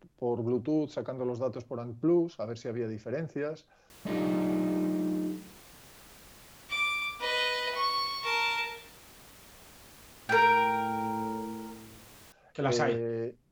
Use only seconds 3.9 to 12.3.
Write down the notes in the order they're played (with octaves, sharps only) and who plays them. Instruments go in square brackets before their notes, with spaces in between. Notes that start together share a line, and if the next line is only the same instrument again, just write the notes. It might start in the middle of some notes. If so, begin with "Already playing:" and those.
[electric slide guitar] F#3 A3 D4 D#4 F4 G4
[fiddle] D6
B4 D#5
C#6
A#4 A5
[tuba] A2 [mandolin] A#4 G5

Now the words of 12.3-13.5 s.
Que las hay. Eh,